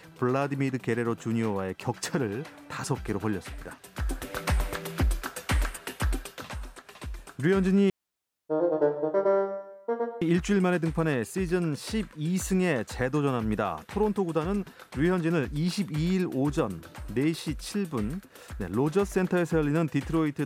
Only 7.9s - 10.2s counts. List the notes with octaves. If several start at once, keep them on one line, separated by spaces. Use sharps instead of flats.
D#3
F3
D#3
D3
D#3
G3
G3
A#3
A#3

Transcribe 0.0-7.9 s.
블라디미르 게레로 주니어와의 격차를 5개로 벌렸습니다. 류현진이